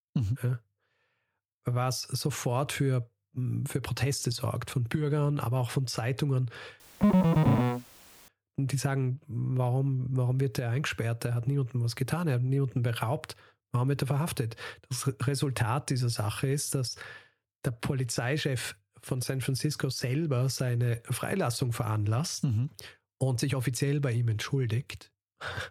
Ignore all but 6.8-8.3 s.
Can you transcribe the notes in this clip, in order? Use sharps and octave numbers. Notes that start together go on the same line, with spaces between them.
G#3
F#3
E3
D#3
A2 C#3
B2